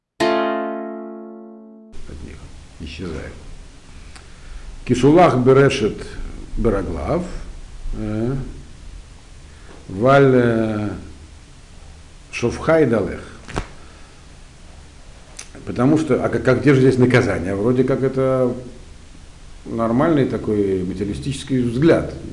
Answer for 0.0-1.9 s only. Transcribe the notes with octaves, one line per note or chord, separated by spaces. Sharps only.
A3 C#4 F4 D#5